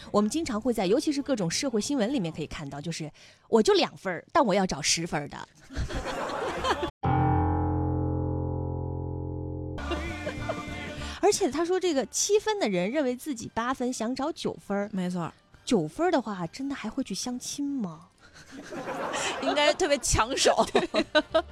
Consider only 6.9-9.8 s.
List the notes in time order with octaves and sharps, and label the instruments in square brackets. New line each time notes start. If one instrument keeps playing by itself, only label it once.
[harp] F1 G5